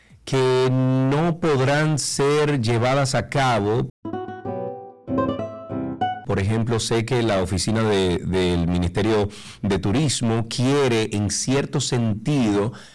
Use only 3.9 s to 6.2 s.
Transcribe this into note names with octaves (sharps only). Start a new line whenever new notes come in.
E4
F#4
F#4
B2 F#3 B3 G4
E2 C3 F#3 C4
C5
D5
E5
E2 C3 G3
F#5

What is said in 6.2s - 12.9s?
Por ejemplo, sé que la oficina del Ministerio de Turismo quiere, en cierto sentido,